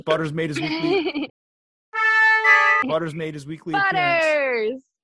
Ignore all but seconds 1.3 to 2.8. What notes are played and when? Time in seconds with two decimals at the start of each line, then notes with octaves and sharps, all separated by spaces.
1.94 A4
2.44 G#4 A4 D5 B6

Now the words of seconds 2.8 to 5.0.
Butters made his weekly appearance. Butters.